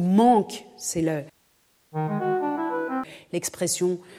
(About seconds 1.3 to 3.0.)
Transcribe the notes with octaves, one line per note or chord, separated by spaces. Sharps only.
D#3
G#3
F#4
D4
E4
B4
C4